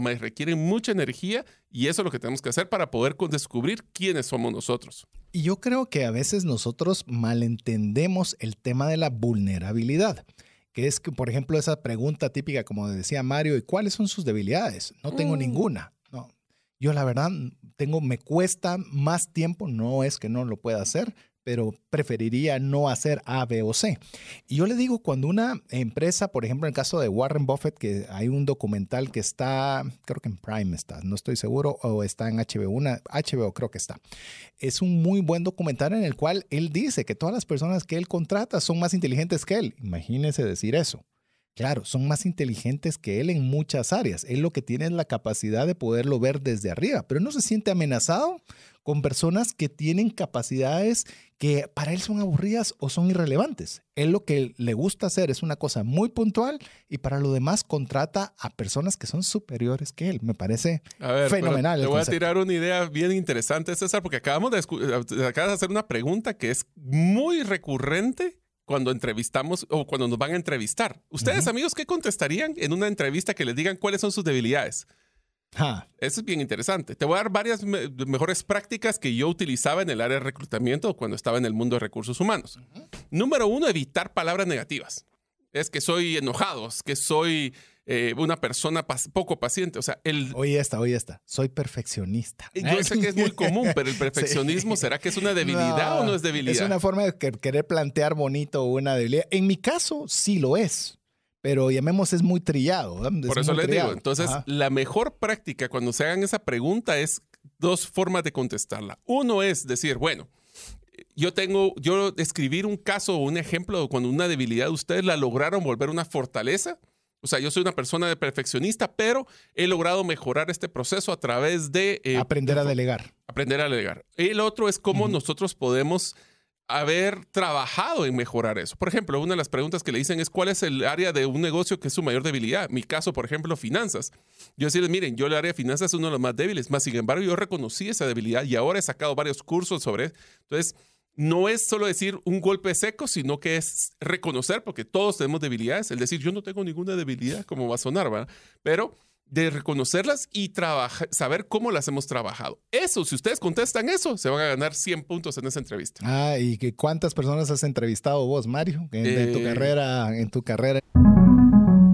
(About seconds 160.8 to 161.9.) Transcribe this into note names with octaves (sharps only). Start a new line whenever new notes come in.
F#1 E2 B2 B3
G#3
F#3
B3
B3
G#3
F#3